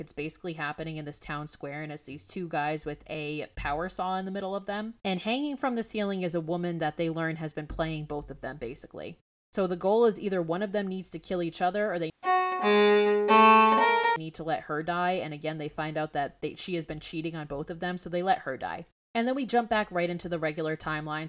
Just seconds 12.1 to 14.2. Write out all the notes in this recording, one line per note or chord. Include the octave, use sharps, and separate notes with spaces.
F#4
G#3
A3
A#4